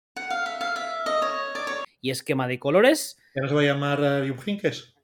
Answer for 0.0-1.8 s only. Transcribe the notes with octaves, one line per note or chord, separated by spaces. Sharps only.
F#5
F5
E5
F5
E5
D#5
C#5
D5
C#5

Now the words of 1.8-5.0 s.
y esquema de colores. ¿Ya no se va a llamar uh, Jupp Heynckes?